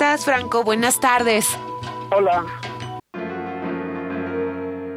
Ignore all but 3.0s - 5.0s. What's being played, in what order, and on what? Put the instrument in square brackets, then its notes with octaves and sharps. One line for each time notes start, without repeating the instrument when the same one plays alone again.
[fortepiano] F#2 F3 A3 F4
F#4
F4
F#2 F3 A3 D#4
F4
F#2 F3 A3 F4
A#4